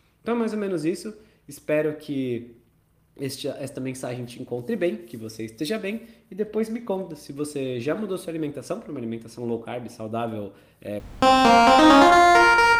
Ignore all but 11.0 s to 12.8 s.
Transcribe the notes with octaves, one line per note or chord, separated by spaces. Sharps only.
C4
A#3
C4
D#4
C#4
F4
F4
A#4
A#4